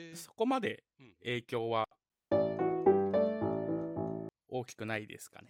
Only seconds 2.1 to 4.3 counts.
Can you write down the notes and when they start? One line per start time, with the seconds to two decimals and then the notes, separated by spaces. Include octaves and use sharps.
2.31 A1 D5
2.59 E3 F#4
2.86 G2 G4
3.13 A3 D5
3.41 A1
3.68 E3
3.96 A1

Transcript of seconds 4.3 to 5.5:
大きくないですかね。